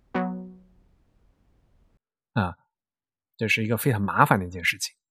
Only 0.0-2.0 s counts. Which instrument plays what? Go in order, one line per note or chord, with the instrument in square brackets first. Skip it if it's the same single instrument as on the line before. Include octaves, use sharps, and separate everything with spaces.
[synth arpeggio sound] F#3 B3 F#4